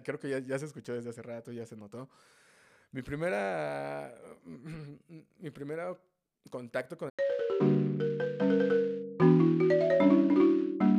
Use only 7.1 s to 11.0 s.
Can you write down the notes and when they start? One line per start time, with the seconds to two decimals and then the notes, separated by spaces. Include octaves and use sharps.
7.19 C#5
7.30 B4
7.39 A#4
7.50 G4
7.60 D3 G3 A#3 D4 F#4
8.00 A#4
8.20 B4
8.40 G3 C#4 B4
8.50 A#4
8.60 B4
8.70 A#4
9.20 E3 B3 D4 F#4
9.40 E4
9.60 F#4
9.70 D5
9.81 E5
9.90 C#5
10.00 G3 C#4 D4
10.10 E4
10.30 D4
10.36 F#4
10.40 E4
10.81 G3 A#3 D4